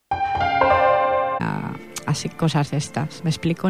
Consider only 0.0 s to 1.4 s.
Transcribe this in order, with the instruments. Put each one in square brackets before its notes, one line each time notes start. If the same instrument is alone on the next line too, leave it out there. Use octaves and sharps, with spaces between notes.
[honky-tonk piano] G5
G5
F5
C5
D5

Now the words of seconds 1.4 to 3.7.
a así cosas de estas. ¿Me explico?